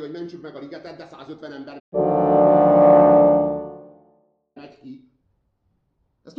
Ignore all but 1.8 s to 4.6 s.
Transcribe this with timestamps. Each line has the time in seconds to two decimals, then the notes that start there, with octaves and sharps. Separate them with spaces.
1.95 D2 D#3 F3 F#3 A4 D5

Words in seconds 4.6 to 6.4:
megy ki. Ezt